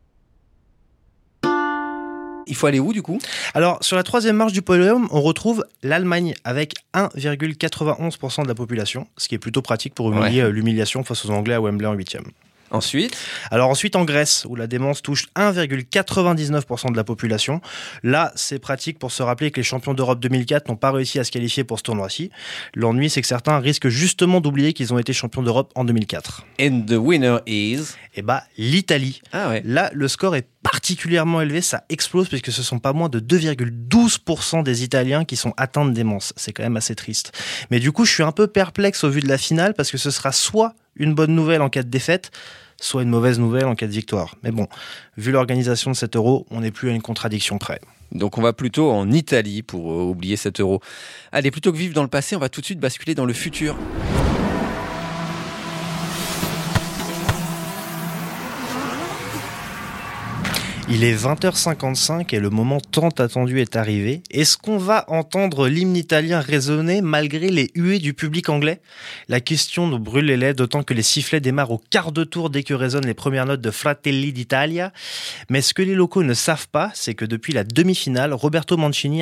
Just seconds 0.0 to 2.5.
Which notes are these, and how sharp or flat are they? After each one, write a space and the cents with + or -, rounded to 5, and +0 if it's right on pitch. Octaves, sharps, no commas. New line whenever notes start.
D4 +0 F4 +0